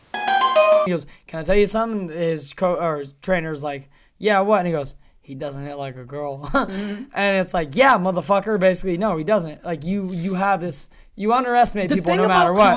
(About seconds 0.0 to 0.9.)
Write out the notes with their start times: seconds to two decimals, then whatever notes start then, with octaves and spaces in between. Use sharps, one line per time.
0.14 G#5
0.28 G5
0.41 C6
0.56 D#5
0.72 D6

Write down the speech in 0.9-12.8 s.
He goes, can I tell you something? His co or his trainer's like, yeah, what? And he goes. He doesn't hit like a girl, mm-hmm. and it's like, yeah, motherfucker. Basically, no, he doesn't. Like you, you have this. You underestimate The people no about matter what.